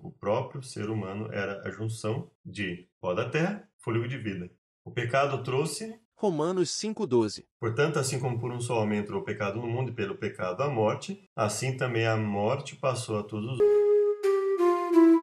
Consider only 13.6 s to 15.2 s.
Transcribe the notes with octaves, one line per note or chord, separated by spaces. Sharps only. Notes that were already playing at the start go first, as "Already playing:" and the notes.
Already playing: G#4
G4
F4
E4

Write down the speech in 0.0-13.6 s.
O próprio ser humano era a junção de pó da terra, fôlego de vida. O pecado trouxe Romanos 5,12 Portanto, assim como por um só homem entrou o pecado no mundo e pelo pecado a morte, assim também a morte passou a todos os